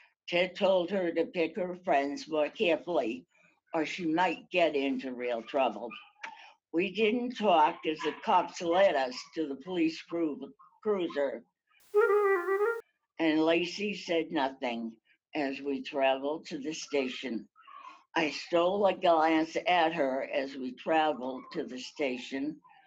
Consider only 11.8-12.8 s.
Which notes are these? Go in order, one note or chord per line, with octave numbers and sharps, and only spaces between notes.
G#4
A#4
G4
G#4
G4
F4
G4
G#4
A#4